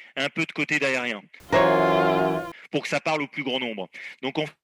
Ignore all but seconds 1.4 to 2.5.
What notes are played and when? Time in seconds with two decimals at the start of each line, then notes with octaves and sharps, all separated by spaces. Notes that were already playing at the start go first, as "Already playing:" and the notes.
1.52 F#2 E3 F4 A#4 C5 C#5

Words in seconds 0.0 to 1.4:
un peu de côté d'aérien,